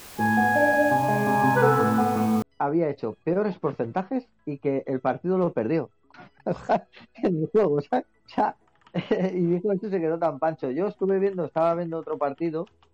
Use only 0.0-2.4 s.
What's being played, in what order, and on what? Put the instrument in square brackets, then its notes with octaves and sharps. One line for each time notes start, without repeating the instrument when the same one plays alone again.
[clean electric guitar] A2 [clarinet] G#5
[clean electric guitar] B3
D4
D4
[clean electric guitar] C3 [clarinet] G#5
[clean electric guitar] G#3
C3
C3
[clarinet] B4
[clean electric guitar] B3 [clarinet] A4
[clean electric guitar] A2
B3
A2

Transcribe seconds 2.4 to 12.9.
había hecho peores porcentajes y que el partido lo perdió. en el juego, ¿sabes? O sea, y dijo esto se quedó tan pancho. Yo estuve viendo, estaba viendo otro partido